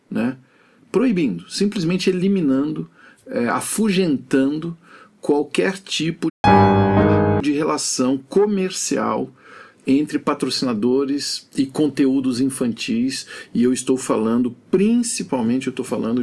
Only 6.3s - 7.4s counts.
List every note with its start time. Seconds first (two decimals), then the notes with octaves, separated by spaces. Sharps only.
6.44 G#1 G2 G3 G#5
6.97 G2 D#3 G#3 D#4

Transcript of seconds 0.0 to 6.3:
né? Proibindo, simplesmente eliminando, é, afugentando qualquer tipo